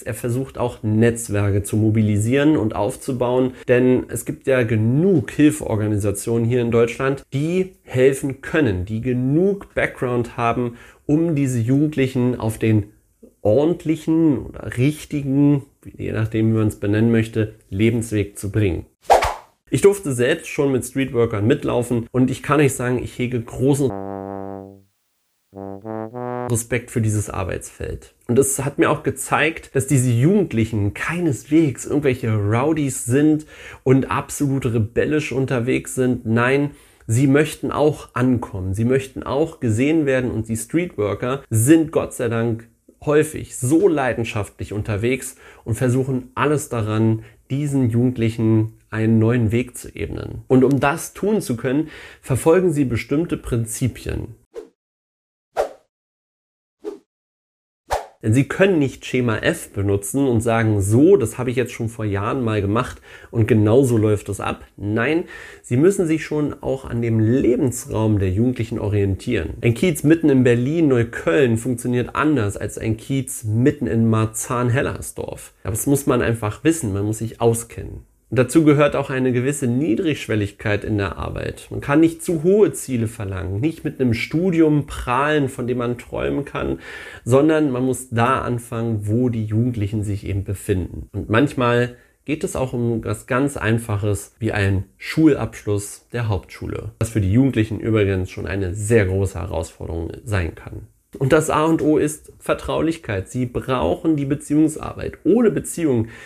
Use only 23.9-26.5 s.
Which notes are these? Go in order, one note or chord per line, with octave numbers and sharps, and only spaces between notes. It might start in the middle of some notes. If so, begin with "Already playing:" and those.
Already playing: G2
G2
A2
B2